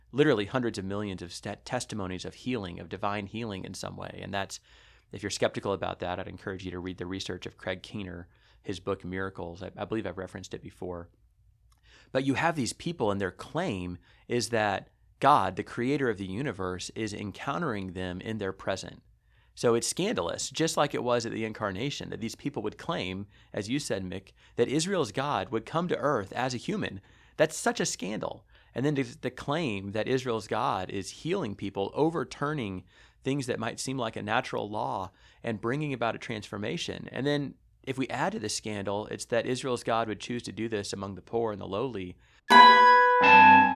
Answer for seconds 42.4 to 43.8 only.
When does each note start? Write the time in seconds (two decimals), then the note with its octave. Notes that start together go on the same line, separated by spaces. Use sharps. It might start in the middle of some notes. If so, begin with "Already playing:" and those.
42.50 B4 B5 G#6
43.21 G2 C4 G#5 A5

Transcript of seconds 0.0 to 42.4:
literally hundreds of millions of st- testimonies of healing of divine healing in some way and that's if you're skeptical about that i'd encourage you to read the research of craig keener his book Miracles. I, I believe I've referenced it before. But you have these people, and their claim is that God, the creator of the universe, is encountering them in their present. So it's scandalous, just like it was at the incarnation, that these people would claim, as you said, Mick, that Israel's God would come to earth as a human. That's such a scandal. And then to claim that Israel's God is healing people, overturning things that might seem like a natural law, and bringing about a transformation. And then if we add to the scandal, it's that Israel's God would choose to do this among the poor and the lowly